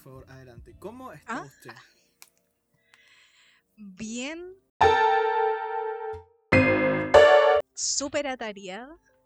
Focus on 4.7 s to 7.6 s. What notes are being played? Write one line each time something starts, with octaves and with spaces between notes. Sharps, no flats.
A4 A#4 G5 A5 A#5
G#1 C4 C7 D#7
A4 A#4 C#5 D5 E5 F#5